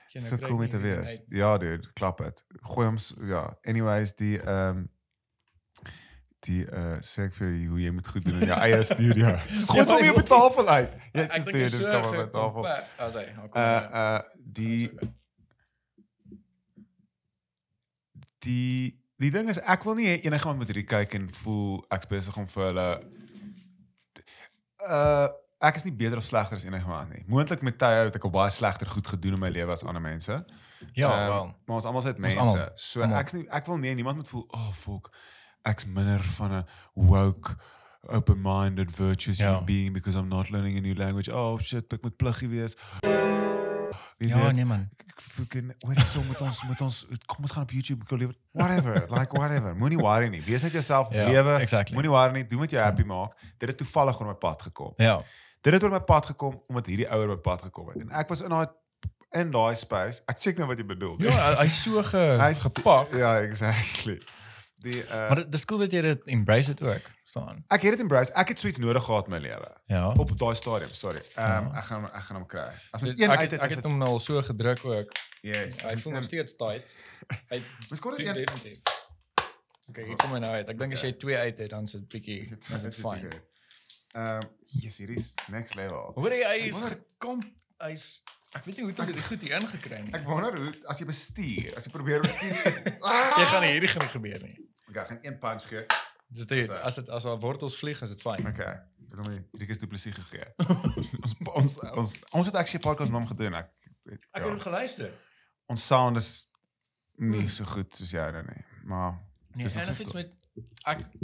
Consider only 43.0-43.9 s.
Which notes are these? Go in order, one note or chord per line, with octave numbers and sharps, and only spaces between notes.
E3 G3 G#3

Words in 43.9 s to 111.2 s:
Jy Ja, weet, nee man. ek fucking hoor jy so met ons met ons kom ons gaan op YouTube wil lewe whatever like whatever moenie worry nie wees net jouself Ja, lewe exactly. moenie worry nie doen wat jou happy maak dit het toevallig oor my pad gekom Ja. dit het oor my pad gekom omdat hierdie ouer op my pad gekom het en ek was in daai in daai space ek check nou wat jy bedoel Ja, hy- hy's so ge, Hy's- gepak. ja exactly die uh, Maar dis cool dat jy dit embrace dit ook, staan. ek het dit embrace ek het so iets nodig gehad in my lewe Ja. op daai stadium sorry um, Ja. ek gaan ek gaan hom kry as Dit- een ek uit het, het ek is het hom nou al so gedruk ook. yes Hy voel nog steeds tight. Hy Ons kon dit een. Okay, hier kom nou uit. Ek dink as jy twee uit het, dan is dit bietjie Is dit fyn. Ehm yes, hier is next level. Hoor jy hy is gekom. Hy's ek weet nie hoe het hy dit goed hier ingekry nie. Ek wonder hoe as jy bestuur, as jy probeer bestuur. Jy gaan hierdie gaan gebeur nie. Okay, ek gaan een punch gee. Dis dit So. as dit as daar wortels vlieg, is dit fyn. Okay. Ek het hom drie keer duplisie gegee. ons ons ons ons het actually 'n podcast met hom gedoen. Ek, Ek ja, het dit geluister. ons sound is nie so goed soos jou dan nie. Maar Nee, Dis en steeds iets met ek